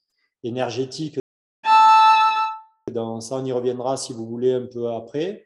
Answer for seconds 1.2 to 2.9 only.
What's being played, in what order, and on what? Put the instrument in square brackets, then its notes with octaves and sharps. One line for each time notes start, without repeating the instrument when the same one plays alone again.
[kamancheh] A5 E6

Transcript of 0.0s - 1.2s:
énergétiques.